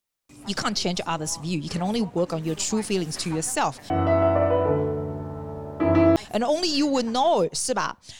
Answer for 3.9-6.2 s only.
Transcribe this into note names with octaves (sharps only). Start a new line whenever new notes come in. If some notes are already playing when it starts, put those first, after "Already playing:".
Already playing: F#2 E3 E5 F#5
E5
E5
D5
B4
D2 D3 A4
F#2 E3 E4
E4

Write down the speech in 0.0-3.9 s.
，You can't change others' view. You can only work on your true feelings to yourself,